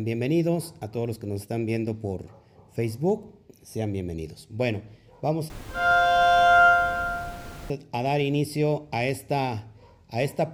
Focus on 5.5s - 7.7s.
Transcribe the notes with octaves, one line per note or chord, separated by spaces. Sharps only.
C5 F5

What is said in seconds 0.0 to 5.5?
bienvenidos a todos los que nos están viendo por Facebook. Sean bienvenidos. Bueno, vamos